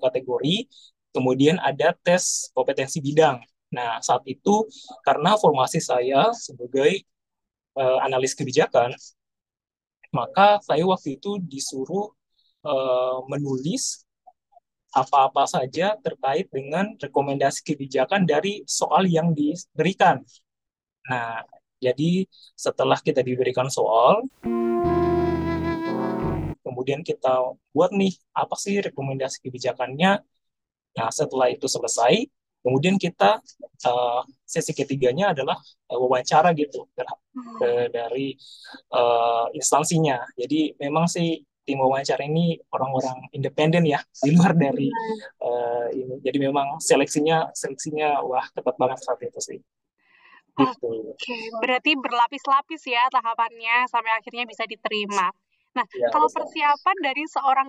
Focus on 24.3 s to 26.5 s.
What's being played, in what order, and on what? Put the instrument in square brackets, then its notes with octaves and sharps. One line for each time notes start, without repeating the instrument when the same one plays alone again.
[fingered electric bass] A#3 [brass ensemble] F4
[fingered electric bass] E2 C3 [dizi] E4
[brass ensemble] C3 F#3 A3
[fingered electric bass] F#1 C2 D#3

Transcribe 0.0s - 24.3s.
kategori. Kemudian ada tes kompetensi bidang. Nah, saat itu karena formasi saya sebagai uh, analis kebijakan, maka saya waktu itu disuruh uh, menulis apa-apa saja terkait dengan rekomendasi kebijakan dari soal yang diberikan. Nah, jadi setelah kita diberikan soal,